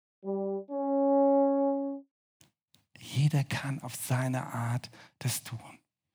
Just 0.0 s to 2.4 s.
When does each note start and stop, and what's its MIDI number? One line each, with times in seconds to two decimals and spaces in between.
0.24 0.56 55
0.71 1.94 61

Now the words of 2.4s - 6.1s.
Jeder kann auf seine Art das tun.